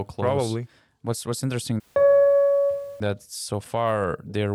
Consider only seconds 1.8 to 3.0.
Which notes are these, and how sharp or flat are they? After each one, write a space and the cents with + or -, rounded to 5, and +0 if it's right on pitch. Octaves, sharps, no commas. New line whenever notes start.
C#5 +25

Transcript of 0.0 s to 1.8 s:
close. Probably. What's what's interesting